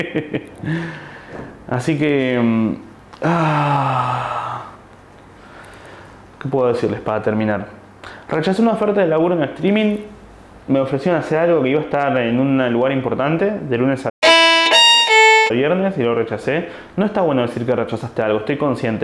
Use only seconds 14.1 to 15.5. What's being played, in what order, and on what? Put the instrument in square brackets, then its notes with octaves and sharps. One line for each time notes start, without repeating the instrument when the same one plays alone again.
[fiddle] E4
A#5
A4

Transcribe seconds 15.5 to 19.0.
viernes y lo rechacé. No está bueno decir que rechazaste algo, estoy consciente.